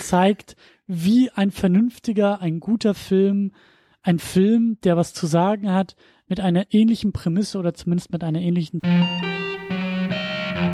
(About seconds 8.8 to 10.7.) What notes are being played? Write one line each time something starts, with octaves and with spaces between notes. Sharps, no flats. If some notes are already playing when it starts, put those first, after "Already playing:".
F3
A#5
G4
F#3
C#2 D#5
F2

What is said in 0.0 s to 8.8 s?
zeigt, wie ein vernünftiger, ein guter Film, ein Film, der was zu sagen hat, mit einer ähnlichen Prämisse oder zumindest mit einer ähnlichen